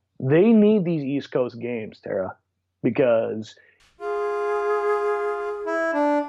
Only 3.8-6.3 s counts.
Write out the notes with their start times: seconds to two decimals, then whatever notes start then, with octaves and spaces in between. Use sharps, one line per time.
4.00 F4 G#4
5.66 E4
5.94 D4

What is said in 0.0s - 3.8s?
They need these East Coast games, Tara, because